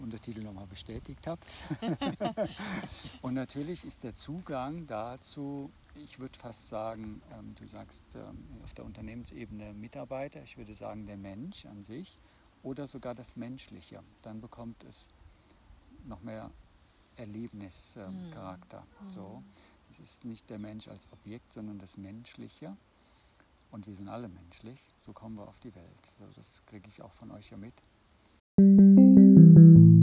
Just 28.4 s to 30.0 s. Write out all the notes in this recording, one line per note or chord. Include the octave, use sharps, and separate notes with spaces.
G3
G3
C4
G3
E3
E3
A2